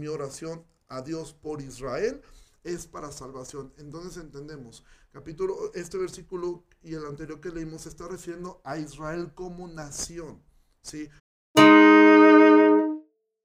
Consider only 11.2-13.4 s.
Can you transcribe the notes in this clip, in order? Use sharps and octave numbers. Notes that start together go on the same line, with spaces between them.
G#3 D#4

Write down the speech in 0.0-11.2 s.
mi oración a Dios por Israel es para salvación. Entonces entendemos, capítulo, este versículo y el anterior que leímos está refiriendo a Israel como nación, ¿sí?